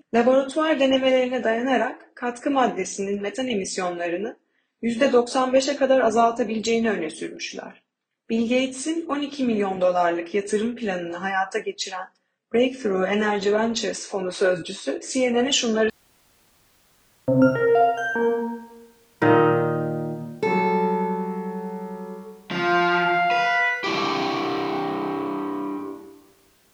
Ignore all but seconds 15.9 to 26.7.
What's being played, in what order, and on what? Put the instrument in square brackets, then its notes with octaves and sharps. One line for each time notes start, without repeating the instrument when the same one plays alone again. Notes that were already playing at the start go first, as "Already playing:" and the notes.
[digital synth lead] C3
F6
A#4
F5
G6
A#3
[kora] A#2 D#3 D#4
[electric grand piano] F#3 G3 [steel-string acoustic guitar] A4
[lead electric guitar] F3 [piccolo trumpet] F5
[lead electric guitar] B4
[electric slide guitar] D4 E4 G4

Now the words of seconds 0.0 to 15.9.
Laboratuvar denemelerine dayanarak katkı maddesinin metan emisyonlarını %95'e kadar azaltabileceğini öne sürmüşler. Bill Gates'in 12 milyon dolarlık yatırım planını hayata geçiren Breakthrough Energy Ventures fonu sözcüsü CNN'e şunları